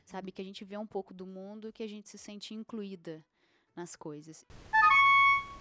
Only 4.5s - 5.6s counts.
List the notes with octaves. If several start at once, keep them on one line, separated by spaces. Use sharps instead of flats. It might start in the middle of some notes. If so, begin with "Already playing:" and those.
A5
D#6
C#6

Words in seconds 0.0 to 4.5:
Sabe? Que a gente vê um pouco do mundo, que a gente se sente incluída nas coisas.